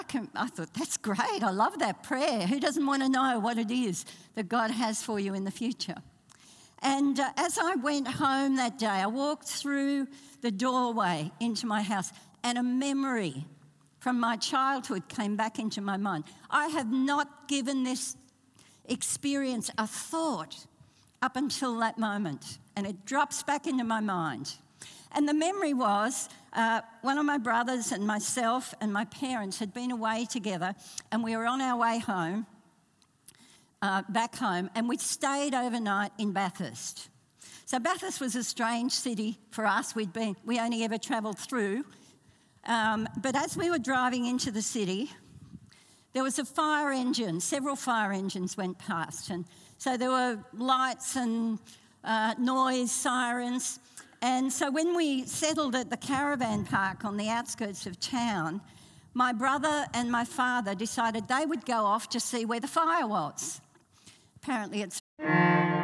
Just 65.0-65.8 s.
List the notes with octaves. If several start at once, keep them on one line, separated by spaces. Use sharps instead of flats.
D#3 F3